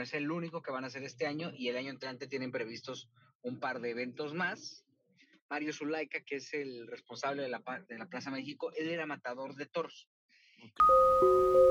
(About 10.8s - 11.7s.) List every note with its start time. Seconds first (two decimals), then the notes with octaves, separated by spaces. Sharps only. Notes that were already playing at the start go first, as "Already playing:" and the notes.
Already playing: D#6
10.89 C5
11.22 F#4
11.55 C5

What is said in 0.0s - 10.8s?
es el único que van a hacer este año, y el año entrante tienen previstos un par de eventos más. Mario Zulaika, que es el responsable de la, de la Plaza México, él era matador de toros. Ok.